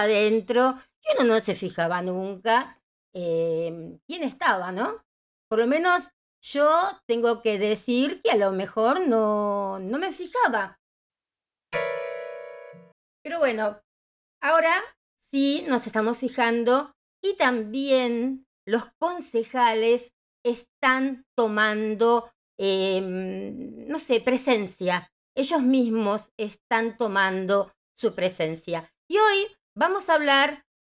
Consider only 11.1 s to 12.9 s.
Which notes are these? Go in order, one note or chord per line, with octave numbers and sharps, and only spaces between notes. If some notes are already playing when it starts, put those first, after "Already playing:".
A#4 B4 C#5 D5 E5